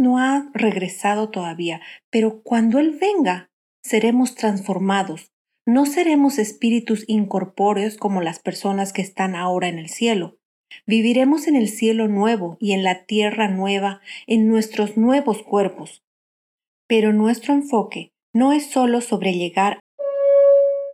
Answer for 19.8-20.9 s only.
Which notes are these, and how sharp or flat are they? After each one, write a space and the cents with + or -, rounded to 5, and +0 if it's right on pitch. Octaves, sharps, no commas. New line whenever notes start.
C#5 +15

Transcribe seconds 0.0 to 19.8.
no ha regresado todavía, pero cuando Él venga, seremos transformados. No seremos espíritus incorpóreos como las personas que están ahora en el cielo. Viviremos en el cielo nuevo y en la tierra nueva, en nuestros nuevos cuerpos. Pero nuestro enfoque no es solo sobre llegar